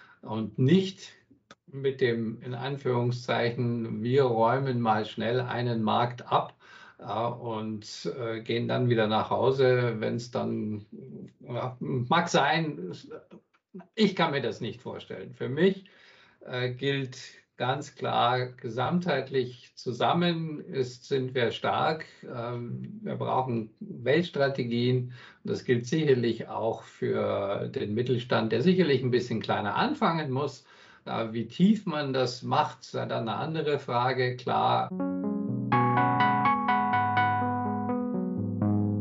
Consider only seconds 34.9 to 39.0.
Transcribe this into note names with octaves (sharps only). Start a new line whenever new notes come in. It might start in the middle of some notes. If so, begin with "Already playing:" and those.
Already playing: F#3
C#4
G#3
B2
B2 G#5 C#6
C#4 F#5 B5
G#3 F#5 B5
B3 G#5 C#6
G#3 F#5 B5
G#2 F#5 B5
G#2 F#5 B5
B3
G#3
B3
F#3
G#2
G#2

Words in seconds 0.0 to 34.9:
und nicht mit dem, in Anführungszeichen, wir räumen mal schnell einen Markt ab äh, und äh, gehen dann wieder nach Hause, wenn es dann, ja, mag sein, ich kann mir das nicht vorstellen. Für mich äh, gilt ganz klar gesamtheitlich zusammen ist, sind wir stark. Ähm, wir brauchen Weltstrategien. Das gilt sicherlich auch für den Mittelstand, der sicherlich ein bisschen kleiner anfangen muss. Wie tief man das macht, ist dann eine andere Frage, klar.